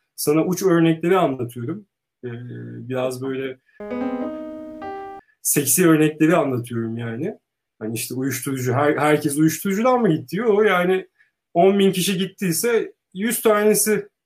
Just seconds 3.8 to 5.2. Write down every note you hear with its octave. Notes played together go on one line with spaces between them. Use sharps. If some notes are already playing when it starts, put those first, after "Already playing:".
Already playing: G#3
B3
C4
D#4
G4